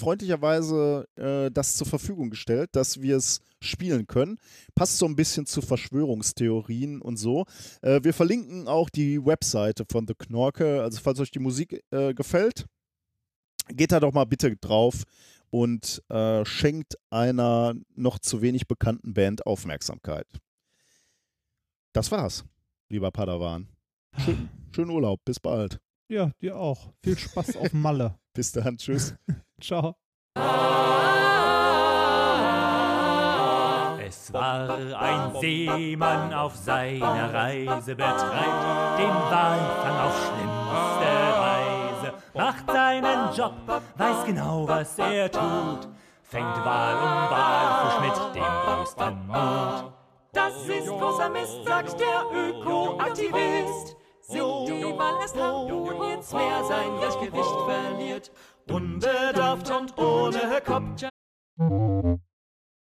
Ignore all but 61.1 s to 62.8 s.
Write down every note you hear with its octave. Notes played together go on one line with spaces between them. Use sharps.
E3
G2
A2
G2
F2